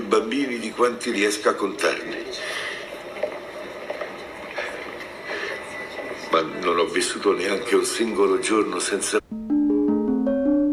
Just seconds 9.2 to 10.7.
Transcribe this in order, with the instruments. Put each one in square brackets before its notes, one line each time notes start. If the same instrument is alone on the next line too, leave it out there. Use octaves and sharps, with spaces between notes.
[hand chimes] A3
D4
G#4
A3
C4
C#5
D4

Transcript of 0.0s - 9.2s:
bambini di quanti riesca a contarne. Ma non ho vissuto neanche un singolo giorno senza